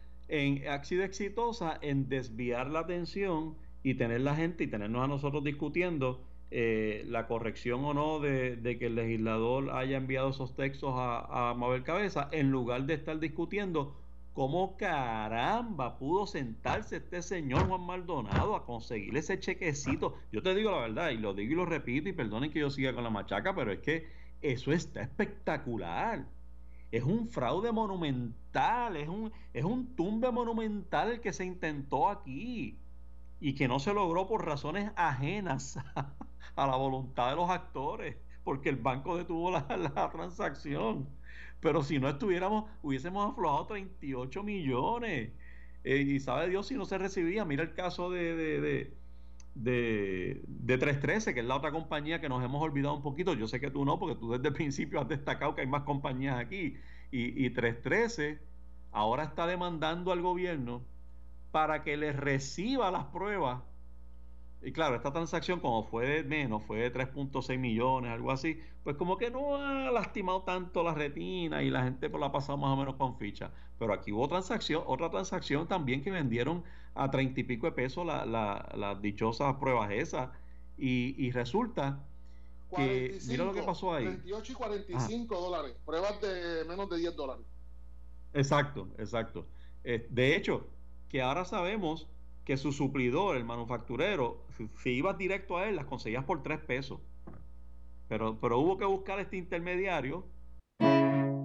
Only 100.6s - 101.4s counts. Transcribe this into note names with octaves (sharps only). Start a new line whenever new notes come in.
C#3 E4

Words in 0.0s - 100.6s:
en, ha sido exitosa en desviar la atención y tener la gente y tenernos a nosotros discutiendo eh, la corrección o no de, que el legislador haya enviado esos textos a, a Mabel Cabeza, en lugar de estar discutiendo cómo caramba pudo sentarse este señor Juan Maldonado a conseguir ese chequecito. Yo te digo la verdad, y lo digo y lo repito, y perdonen que yo siga con la machaca, pero es que eso está espectacular. Es un fraude monumental, es un, es un tumbe monumental que se intentó aquí y que no se logró por razones ajenas a la voluntad de los actores, porque el banco detuvo la, transacción. Pero si no estuviéramos, hubiésemos aflojado 38 millones. Eh, y sabe Dios si no se recibía. Mira el caso de, de, de, 313, que es la otra compañía que nos hemos olvidado un poquito. Yo sé que tú no, porque tú desde el principio has destacado que hay más compañías aquí. Y, y 313 ahora está demandando al gobierno para que le reciba las pruebas y claro, esta transacción como fue de menos, fue de 3.6 millones, algo así, pues como que no ha lastimado tanto la retina y la gente pues la ha pasado más o menos con ficha. Pero aquí hubo transacción, otra transacción también que vendieron a 30 y pico de pesos las dichosas pruebas esas. Y, resulta que, mira lo que pasó ahí. 28 y 45 dólares, pruebas de menos de 10 dólares. Exacto, exacto. Eh, de hecho, que ahora sabemos que su suplidor, el manufacturero, si ibas directo a él, las conseguías por tres pesos. Pero, pero hubo que buscar este intermediario,